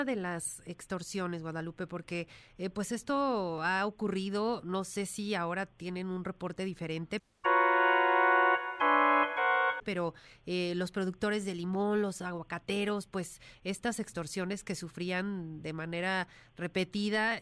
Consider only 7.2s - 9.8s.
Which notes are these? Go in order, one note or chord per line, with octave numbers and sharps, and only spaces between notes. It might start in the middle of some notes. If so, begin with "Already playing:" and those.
F4 F#4 B4 C#5 F#5 A#5
D4 B4 C#5 E5 G#5 C6
A#4 C5 F#5 C#6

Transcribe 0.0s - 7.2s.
de las extorsiones, Guadalupe? Porque eh, pues esto ha ocurrido, no sé si ahora tienen un reporte diferente,